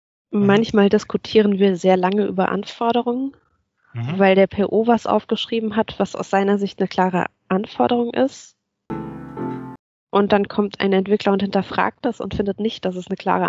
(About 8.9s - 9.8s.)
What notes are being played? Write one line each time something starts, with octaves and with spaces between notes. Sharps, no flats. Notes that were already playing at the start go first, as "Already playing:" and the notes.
Already playing: C#2 C#3 E3 A3 C4
C3 F3 A3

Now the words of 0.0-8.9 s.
Manchmal diskutieren wir sehr lange über Anforderungen, mhm. weil der PO was aufgeschrieben hat, was aus seiner Sicht eine klare Anforderung ist.